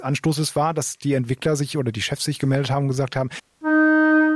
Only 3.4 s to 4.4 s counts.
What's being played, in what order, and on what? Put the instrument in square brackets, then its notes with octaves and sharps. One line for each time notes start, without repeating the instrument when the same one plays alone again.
[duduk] D#4